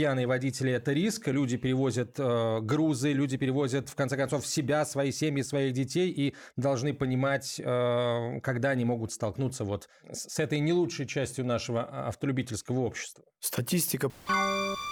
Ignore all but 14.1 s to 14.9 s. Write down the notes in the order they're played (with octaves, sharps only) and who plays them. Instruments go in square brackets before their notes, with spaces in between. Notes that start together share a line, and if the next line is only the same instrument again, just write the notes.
[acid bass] G3 [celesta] C#6 [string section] D6 [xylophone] F#6 C7